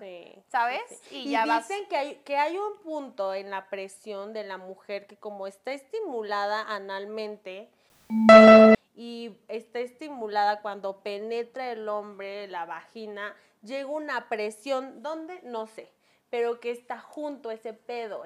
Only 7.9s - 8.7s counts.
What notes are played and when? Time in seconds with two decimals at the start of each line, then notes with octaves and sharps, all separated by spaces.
8.10 A3
8.29 E5
8.35 A4
8.48 E5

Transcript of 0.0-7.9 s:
Sí, ¿Sabes? sí, sí. Y Y, ya vas- dicen que hay, que hay un punto en la presión de la mujer que como está estimulada analmente